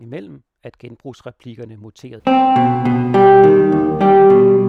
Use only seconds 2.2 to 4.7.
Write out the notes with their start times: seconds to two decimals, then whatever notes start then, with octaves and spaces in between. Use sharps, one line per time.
2.27 C4
2.56 B2
2.85 B2
3.14 G3 G4
3.44 D#3
3.72 D#2
4.01 G3 G4
4.30 B2